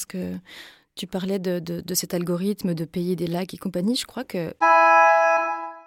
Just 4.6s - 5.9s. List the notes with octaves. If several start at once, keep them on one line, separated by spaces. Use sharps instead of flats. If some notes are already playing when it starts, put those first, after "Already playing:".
E4 G#5